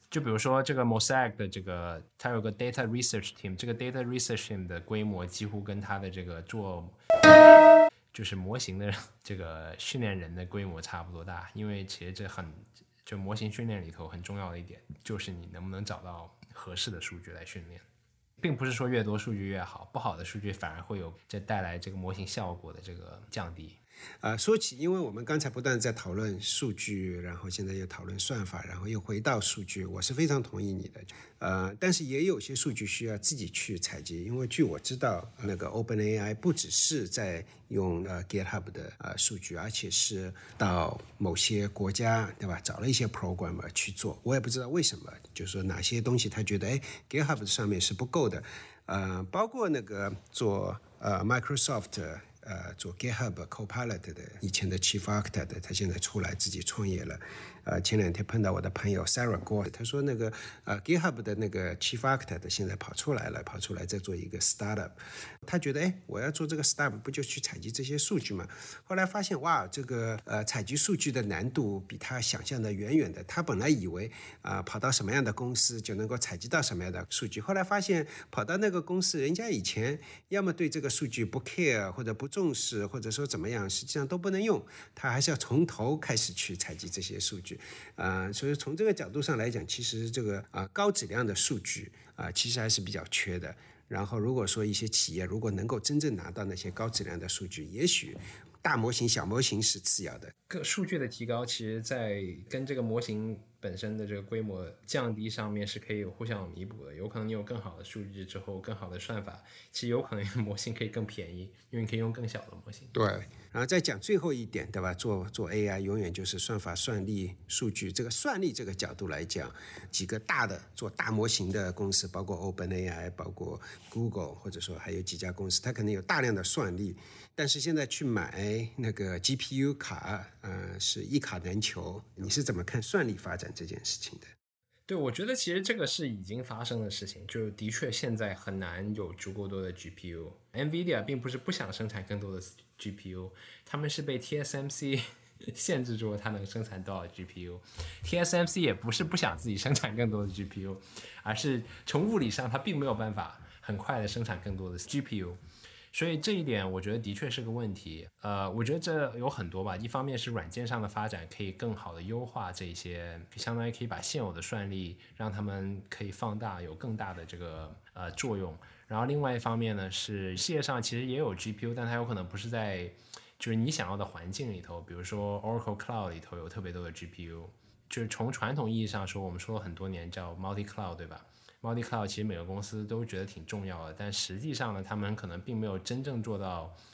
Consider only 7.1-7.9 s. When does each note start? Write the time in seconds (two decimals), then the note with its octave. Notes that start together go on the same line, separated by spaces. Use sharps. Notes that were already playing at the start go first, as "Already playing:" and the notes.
Already playing: E5
7.23 D#4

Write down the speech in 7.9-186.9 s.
就是模型的这个训练人的规模差不多大。因为其实这很就模型训练里头很重要的一点，就是你能不能找到合适的数据来训练。并不是说越多数据越好，不好的数据反而会有这带来这个模型效果的这个降低。啊，说起，因为我们刚才不断在讨论数据，然后现在又讨论算法，然后又回到数据，我是非常同意你的。呃，但是也有些数据需要自己去采集，因为据我知道，那个 OpenAI 不只是在用呃 GitHub 的呃数据，而且是到某些国家，对吧？找了一些 programmer 去做，我也不知道为什么，就是说哪些东西他觉得哎 GitHub 上面是不够的，呃，包括那个做呃 Microsoft。呃，做 GitHub Copilot 的以前的 Chief Architect，他现在出来自己创业了。呃，前两天碰到我的朋友 Sarah Gore，他说那个 呃 GitHub 的那个 Chief Architect 现在跑出来了，跑出来在做一个 Startup。他觉得，哎，我要做这个 Startup，不就去采集这些数据吗？后来发现，哇，这个呃采集数据的难度比他想象的远远的。他本来以为啊，跑到什么样的公司就能够采集到什么样的数据，后来发现跑到那个公司，人家以前 要么对这个数据不 care，或者不重视，或者说怎么样，实际上都不能用。他还是要从头开始去采集这些数据。啊，所以从这个角度上来讲，其实这个啊高质量的数据啊，其实还是比较缺的。然后如果说一些企业如果能够真正拿到那些高质量的数据，也许大模型、小模型是次要的。各数据的提高，其实在跟这个模型。本身的这个规模降低上面是可以有互相弥补的，有可能你有更好的数据之后，更好的算法，其实有可能模型可以更便宜，因为你可以用更小的模型。对，然后再讲最后一点，对吧？做做 AI 永远就是算法、算力、数据。这个算力这个角度来讲，几个大的做大模型的公司，包括 OpenAI，包括 Google，或者说还有几家公司，它可能有大量的算力，但是现在去买 那个 GPU 卡，呃，是一卡难求。你是怎么看算力发展？这件事情的，对，我觉得其实这个是已经发生的事情，就的确现在很难有足够多的 GPU。NVIDIA 并不是不想生产更多的 GPU，他们是被 TSMC 限制住了，它能生产多少 GPU。TSMC 也不是不想自己生产更多的 GPU，而是从物理上它并没有办法很快的生产更多的 GPU。所以这一点我觉得的确是个问题，呃，我觉得这有很多吧。一方面是软件上的发展可以更好的优化这些，相当于可以把现有的算力让他们可以放大，有更大的这个呃作用。然后另外一方面呢，是世界上其实也有 GPU，但它有可能不是在 就是你想要的环境里头，比如说 Oracle Cloud 里头有特别多的 GPU，就是从传统意义上说，我们说了很多年叫 Multi Cloud，对吧？Multi Cloud 其实每个公司都觉得挺重要的，但实际上呢，他们可能并没有真正做到